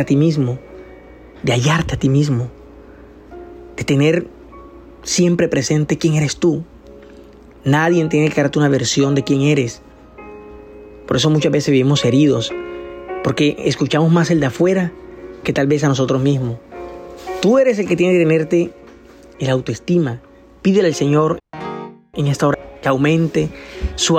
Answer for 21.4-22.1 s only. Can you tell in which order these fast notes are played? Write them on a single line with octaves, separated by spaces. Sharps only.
D#3 F#3 A#3 G#4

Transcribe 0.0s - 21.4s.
a ti mismo, de hallarte a ti mismo, de tener siempre presente quién eres tú. Nadie tiene que darte una versión de quién eres. Por eso muchas veces vivimos heridos, porque escuchamos más el de afuera que tal vez a nosotros mismos. Tú eres el que tiene que tenerte el autoestima. Pídele al Señor